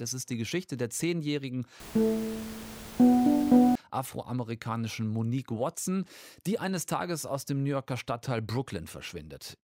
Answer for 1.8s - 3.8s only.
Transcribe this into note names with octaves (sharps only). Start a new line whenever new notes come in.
A3
B3
D4
B3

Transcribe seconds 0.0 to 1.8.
Es ist die Geschichte der zehnjährigen